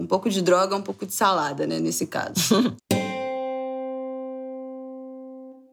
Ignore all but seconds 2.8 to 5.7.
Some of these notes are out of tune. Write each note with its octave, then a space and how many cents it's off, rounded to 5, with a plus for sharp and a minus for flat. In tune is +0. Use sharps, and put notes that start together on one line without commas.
C4 +0 C5 +0